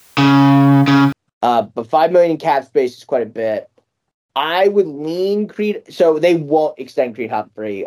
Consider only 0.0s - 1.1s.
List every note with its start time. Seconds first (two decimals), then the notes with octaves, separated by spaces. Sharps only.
0.18 C#3
0.88 C#3